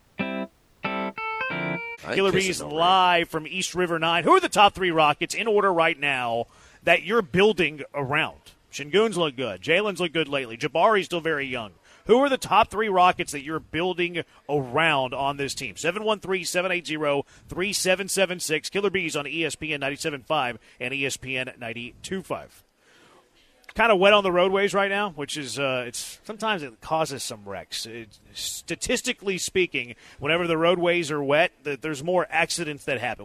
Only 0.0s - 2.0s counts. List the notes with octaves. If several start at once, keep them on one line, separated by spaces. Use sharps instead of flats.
G3 C4 E4
G3 C4 E4 A4
A4
C5
D3 F3 C4 E4 A#4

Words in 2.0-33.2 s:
I ain't Killer Bees live from East River 9. Who are the top three Rockets in order right now that you're building around? Sengun's look good. Jalen's look good lately. Jabari's still very young. Who are the top three Rockets that you're building around on this team? 713 780 3776. Killer Bees on ESPN 97.5 and ESPN 92.5 kind of wet on the roadways right now, which is uh, it's sometimes it causes some wrecks. It, statistically speaking, whenever the roadways are wet, th- there's more accidents that happen.